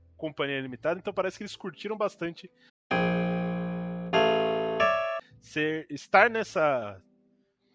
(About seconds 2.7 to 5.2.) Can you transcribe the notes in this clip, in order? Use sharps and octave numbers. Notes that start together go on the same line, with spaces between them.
A#1 G#4 G5
A1 A3 G#4 F5
C#5 D5 E5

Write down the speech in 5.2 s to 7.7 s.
ser, estar nessa,